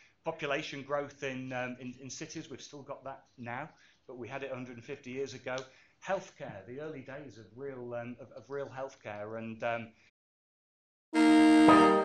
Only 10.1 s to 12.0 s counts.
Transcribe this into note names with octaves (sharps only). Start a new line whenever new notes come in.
A#3 D#4
G3 A#4 D#5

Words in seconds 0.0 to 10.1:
population growth in, um, in, in cities, we've still got that now, but we had it 150 years ago healthcare, the early days of real, um, of, of, real healthcare, and, um,